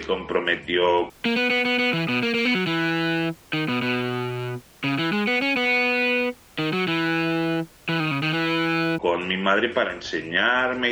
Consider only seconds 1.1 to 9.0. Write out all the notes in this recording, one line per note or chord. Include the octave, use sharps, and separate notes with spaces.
A#3
B3
B3
B3
B3
E3
B2
A#3
A#3
B3
F#3
E3
D#3
B2
B2
C#3
E3
G#3
B3
C#4
B3
D#3
F#3
E3
E3
D#3
C#3
D#3
E3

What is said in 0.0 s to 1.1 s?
comprometió